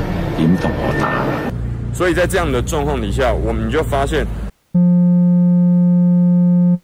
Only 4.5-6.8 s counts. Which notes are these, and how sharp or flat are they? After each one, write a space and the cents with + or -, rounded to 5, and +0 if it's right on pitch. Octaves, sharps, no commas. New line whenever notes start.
F3 +20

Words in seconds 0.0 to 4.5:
点同我打？所以在这样的状况底下，我们就发现